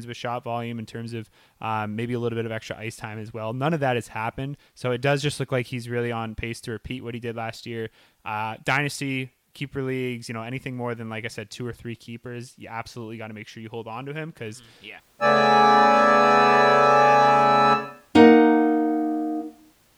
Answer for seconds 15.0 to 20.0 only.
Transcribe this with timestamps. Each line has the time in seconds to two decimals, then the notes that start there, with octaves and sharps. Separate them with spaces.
15.21 C#3 A3 B3 D5 G#5 E6
18.15 A#3 D#4 F#5